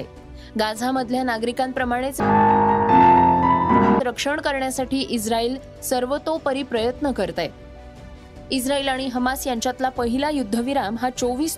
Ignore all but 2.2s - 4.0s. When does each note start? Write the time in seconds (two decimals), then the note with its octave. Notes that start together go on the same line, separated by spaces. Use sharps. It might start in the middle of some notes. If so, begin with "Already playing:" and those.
Already playing: G#1 G#2 D#3 G#3 G#5
2.29 A5
2.49 A#5
2.69 A#5
2.88 F2 C3 F3 A5
3.16 A#5
3.43 B5
3.69 C#2 B2 G3 A#3 B5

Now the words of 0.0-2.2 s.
आहे गाझामधल्या नागरिकांप्रमाणेच